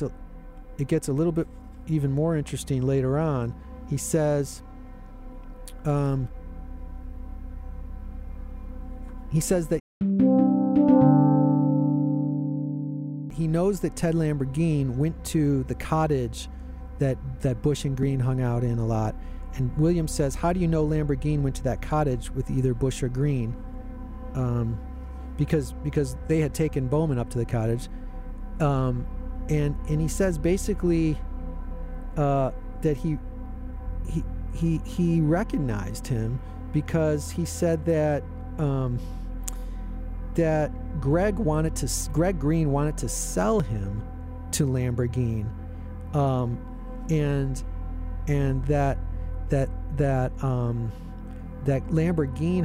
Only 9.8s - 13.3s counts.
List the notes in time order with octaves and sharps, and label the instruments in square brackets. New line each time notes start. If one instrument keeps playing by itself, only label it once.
[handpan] G3
C4
D4
D4
C4
D3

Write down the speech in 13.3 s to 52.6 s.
he knows that Ted Lamborgine went to the cottage that that Busch and Green hung out in a lot. And Williams says, "How do you know Lamborgine went to that cottage with either Busch or Green?" Um, because because they had taken Bowman up to the cottage, um, and and he says basically uh, that he he he he recognized him because he said that um, that Greg wanted to Greg Green wanted to sell him to Lamborgine, um, and and that that that um, that Lamborgine